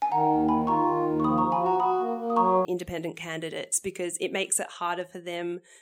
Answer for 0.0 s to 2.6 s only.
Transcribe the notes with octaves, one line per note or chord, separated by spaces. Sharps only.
G#5
D#3 F#5 A#5
D#2
D#3 G#5 B5
F4 A#5 C#6
D#3
D#2
C#6
F3 B5 D#6
F3 A#5 C#6
G#5 B5
F#4 F#5 A#5
F#4 B5 D#6
A#3
A#3
D#6
F#3 A#5 C#6